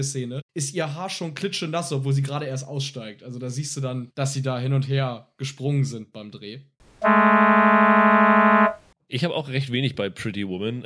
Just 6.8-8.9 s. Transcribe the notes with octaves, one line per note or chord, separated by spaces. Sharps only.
G#3 A3